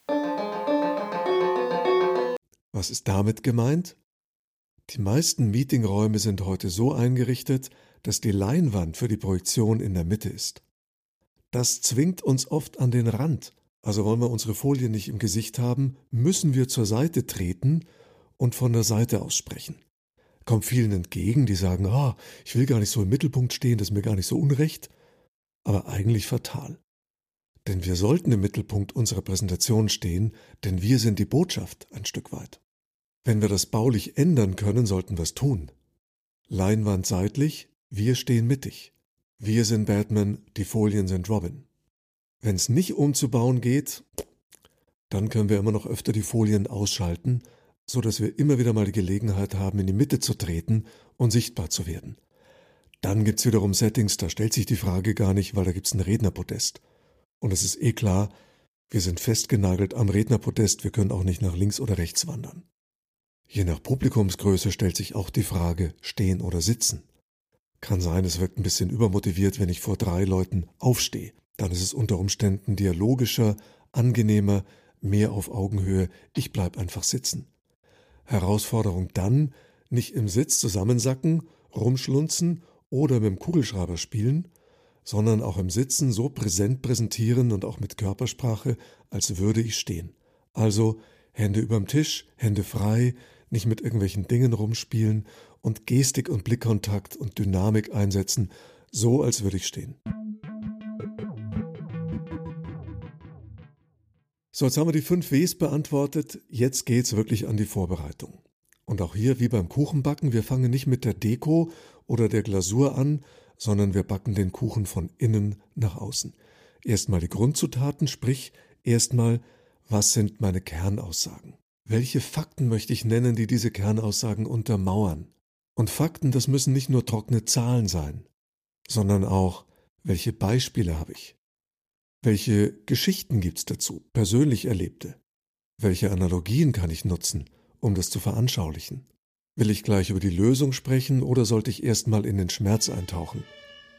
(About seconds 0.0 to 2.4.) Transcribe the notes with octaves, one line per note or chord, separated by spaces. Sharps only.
D4
F3
G#3
F3
D4
F3
G#3
F3
F#4
F3
B3
F3
F#4
F3
B3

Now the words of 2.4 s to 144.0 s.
Was ist damit gemeint? Die meisten Meetingräume sind heute so eingerichtet, dass die Leinwand für die Projektion in der Mitte ist. Das zwingt uns oft an den Rand. Also wollen wir unsere Folie nicht im Gesicht haben, müssen wir zur Seite treten und von der Seite aus sprechen. Kommt vielen entgegen, die sagen, ah, ich will gar nicht so im Mittelpunkt stehen, das ist mir gar nicht so unrecht aber eigentlich fatal. Denn wir sollten im Mittelpunkt unserer Präsentation stehen, denn wir sind die Botschaft ein Stück weit. Wenn wir das baulich ändern können, sollten wir es tun. Leinwand seitlich, wir stehen mittig. Wir sind Batman, die Folien sind Robin. Wenn es nicht umzubauen geht, dann können wir immer noch öfter die Folien ausschalten, so dass wir immer wieder mal die Gelegenheit haben, in die Mitte zu treten und sichtbar zu werden. Dann gibt's wiederum Settings, da stellt sich die Frage gar nicht, weil da gibt's ein Rednerpodest. Und es ist eh klar, wir sind festgenagelt am Rednerpodest, wir können auch nicht nach links oder rechts wandern. Je nach Publikumsgröße stellt sich auch die Frage, stehen oder sitzen. Kann sein, es wirkt ein bisschen übermotiviert, wenn ich vor drei Leuten aufstehe. Dann ist es unter Umständen dialogischer, angenehmer, mehr auf Augenhöhe, ich bleib einfach sitzen. Herausforderung dann, nicht im Sitz zusammensacken, rumschlunzen oder mit dem Kugelschreiber spielen, sondern auch im Sitzen so präsent präsentieren und auch mit Körpersprache, als würde ich stehen. Also Hände überm Tisch, Hände frei, nicht mit irgendwelchen Dingen rumspielen und Gestik und Blickkontakt und Dynamik einsetzen, so als würde ich stehen. So, jetzt haben wir die fünf Ws beantwortet. Jetzt geht's wirklich an die Vorbereitung. Und auch hier wie beim Kuchenbacken, wir fangen nicht mit der Deko oder der Glasur an, sondern wir backen den Kuchen von innen nach außen. Erstmal die Grundzutaten, sprich erstmal, was sind meine Kernaussagen? Welche Fakten möchte ich nennen, die diese Kernaussagen untermauern? Und Fakten, das müssen nicht nur trockene Zahlen sein, sondern auch, welche Beispiele habe ich? Welche Geschichten gibt's dazu, persönlich erlebte? Welche Analogien kann ich nutzen, um das zu veranschaulichen? Will ich gleich über die Lösung sprechen oder sollte ich erstmal in den Schmerz eintauchen?